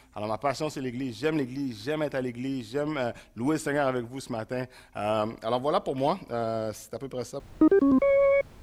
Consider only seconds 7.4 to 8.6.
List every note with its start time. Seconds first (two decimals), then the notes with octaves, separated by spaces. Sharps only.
7.61 D#4
7.71 G4
7.81 C#4
7.92 C4
8.02 C#5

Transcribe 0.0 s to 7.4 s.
Alors ma passion, c'est l'Église. J'aime l'Église, j'aime être à l'Église, j'aime euh, louer le Seigneur avec vous ce matin. Euh, alors voilà pour moi, c'est à peu près ça.